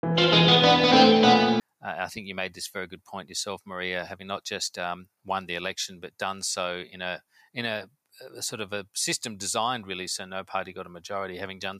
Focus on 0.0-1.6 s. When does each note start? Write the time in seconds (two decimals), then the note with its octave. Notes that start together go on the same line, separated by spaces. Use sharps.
0.03 E3
0.18 F3
0.32 E3 G#3
0.48 B3
0.63 B3 D4
0.84 B3
0.92 A3 C4
1.23 A#2 B3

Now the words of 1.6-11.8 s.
uh, I think you made this very good point yourself, Marija, having not just um, won the election but done so in a in a, a, sort of a system designed really so no party got a majority, having done